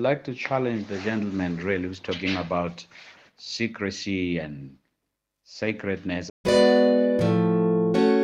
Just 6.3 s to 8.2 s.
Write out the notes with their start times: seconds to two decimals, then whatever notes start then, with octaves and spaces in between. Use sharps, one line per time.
6.45 G#3 B3 F#4 B4 D5
7.19 A2 F3 A3
7.94 A3 C#4 F#4 C#5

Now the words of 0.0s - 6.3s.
like to challenge the gentleman really who's talking about secrecy and sacredness.